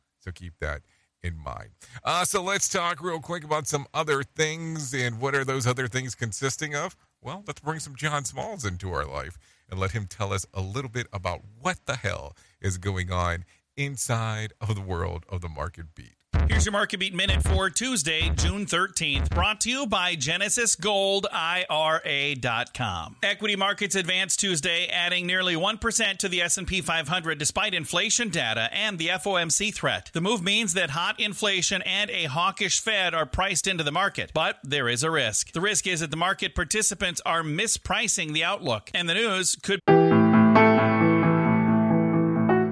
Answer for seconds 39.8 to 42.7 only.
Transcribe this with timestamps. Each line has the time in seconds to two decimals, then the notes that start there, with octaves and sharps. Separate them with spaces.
39.88 E3 G4
40.11 A2
40.33 A2
40.55 A2 A3 A4
40.78 A2
41.00 E3
41.23 E3
41.45 A2
41.68 A2
41.90 E3
42.13 E3
42.36 A2
42.49 F#4